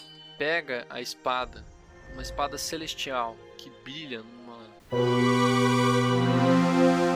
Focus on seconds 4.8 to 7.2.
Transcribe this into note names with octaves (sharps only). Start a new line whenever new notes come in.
B2 G4 B4 B5 C#6 D6
F3 C4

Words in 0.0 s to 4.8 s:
pega a espada, uma espada celestial que brilha numa,